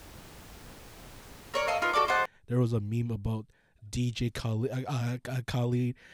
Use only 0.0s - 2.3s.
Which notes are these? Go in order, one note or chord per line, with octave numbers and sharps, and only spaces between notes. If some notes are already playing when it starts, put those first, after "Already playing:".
A#4 C#5 D5
A4 D#5 F5
D#4 F4 A#4 B4
F#4 A4 D5 D6
C5 D#5 F#5 A5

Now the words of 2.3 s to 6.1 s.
There was a meme about DJ Khaled, uh, uh, uh, Khaled